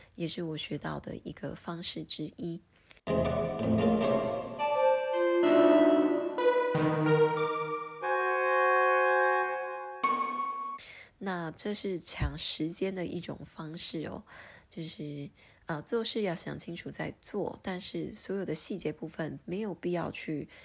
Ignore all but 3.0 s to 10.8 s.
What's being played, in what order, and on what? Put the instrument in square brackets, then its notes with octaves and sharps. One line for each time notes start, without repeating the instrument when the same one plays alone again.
[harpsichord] E2 C3 G#3 C4
E4 D5 F#5
F2 A2
G#3 A#3 C#4 F4
D4 E4 F4 G4 C5 C#5
[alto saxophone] D5 [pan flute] A5
[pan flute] C5
[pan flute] F4 [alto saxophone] C5
[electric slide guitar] D4 D#4 F#4 [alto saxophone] E5
[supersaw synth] B4
D#3
A#4
D6
[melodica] F#4 C5 G#5
[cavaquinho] C#6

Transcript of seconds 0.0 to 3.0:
也是我学到的一个方式之一。